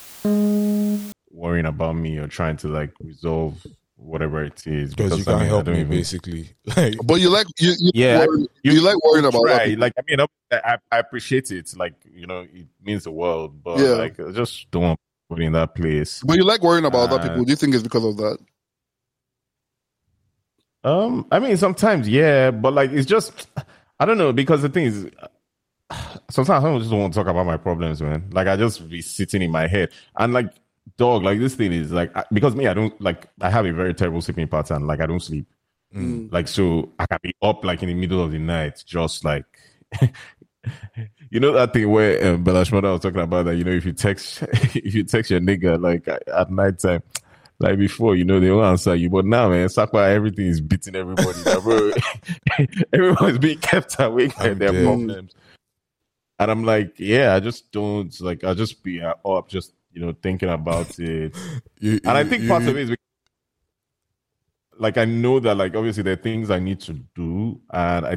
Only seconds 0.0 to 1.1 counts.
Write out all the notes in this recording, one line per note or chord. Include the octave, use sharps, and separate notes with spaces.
G#3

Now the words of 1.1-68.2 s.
worrying about me or trying to like resolve whatever it is because you can't mean, help me, even- basically. Like, But you like you, you Yeah, worry- you, like worrying about try. other people. Like I mean, I, I appreciate it. Like you know, it means the world. But Yeah. like, I just don't want to put in that place. But you like worrying about other Uh, people. Do you think it's because of that? Um, I mean, sometimes, yeah, but like, it's just, I don't know, because the thing is, sometimes I just don't want to talk about my problems, man. Like, I just be sitting in my head, and like, dog, like this thing is like, because me, I don't like, I have a very terrible sleeping pattern. Like, I don't sleep. Mm. Like so, I can be up like in the middle of the night, just like. You know that thing where um, Shmurda was talking about that. You know, if you text, if you text your nigga like at night time, like before, you know they won't answer you. But now, man, Sakwa, everything is beating everybody. Bro, everyone's being kept awake and their dead. problems. And I'm like, yeah, I just don't like. I'll just be up, just you know, thinking about it. You- And I you- think part you- of it is because, like I know that like obviously there are things I need to do, and I